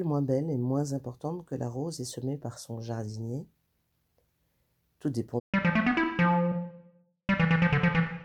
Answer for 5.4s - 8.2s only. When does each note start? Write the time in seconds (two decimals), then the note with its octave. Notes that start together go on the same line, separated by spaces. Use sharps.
5.54 G3
5.65 F3
5.75 A3
5.86 B3
5.97 E4
6.19 F3
7.29 G3
7.40 E3
7.51 E3
7.62 F3
7.72 D3
7.83 F3
7.95 E3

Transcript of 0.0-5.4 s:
moins belle et moins importante que la rose est semée par son jardinier Tout dépend